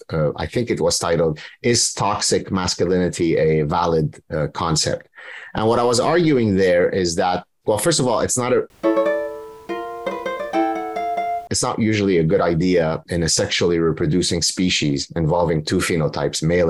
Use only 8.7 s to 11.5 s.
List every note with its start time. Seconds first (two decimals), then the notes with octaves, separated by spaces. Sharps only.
8.83 E4 A4 C#5
8.96 C#5
9.06 D5
9.69 F4 A#4
10.06 C5
10.11 B4
10.26 C5
10.39 D5
10.53 E4 A4 G5
10.75 F#5
10.96 F5
11.17 F5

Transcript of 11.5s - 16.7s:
it's not usually a good idea in a sexually reproducing species involving two phenotypes, male